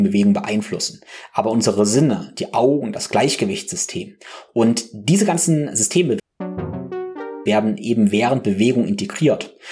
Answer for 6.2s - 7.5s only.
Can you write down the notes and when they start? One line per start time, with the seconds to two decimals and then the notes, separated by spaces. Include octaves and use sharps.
6.40 F#3 D4
6.57 F2 G#2 B2 D#3 F3
6.73 C3 F#3
6.92 F#4
7.15 D4 G4 A#4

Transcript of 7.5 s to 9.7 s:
werden eben während Bewegung integriert.